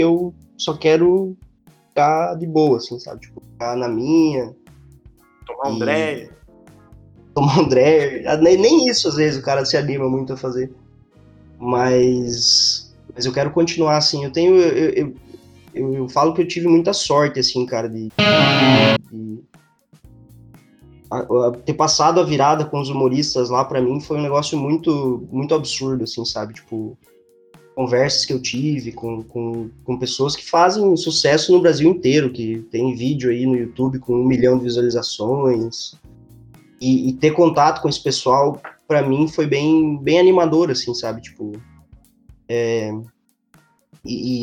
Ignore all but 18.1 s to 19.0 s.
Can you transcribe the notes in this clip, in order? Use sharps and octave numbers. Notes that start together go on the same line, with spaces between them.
G#3
D#3
C#3
C3
A2